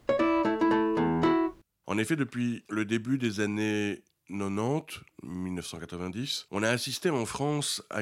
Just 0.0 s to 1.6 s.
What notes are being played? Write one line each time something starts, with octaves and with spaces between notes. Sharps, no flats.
C#5
E4 D5
A3 E4
E4
A3
E2
E4 F#4